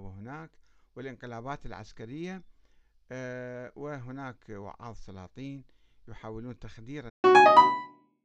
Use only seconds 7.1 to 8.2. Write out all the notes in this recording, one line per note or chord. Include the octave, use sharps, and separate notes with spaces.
F#4
G#5
D#5
B5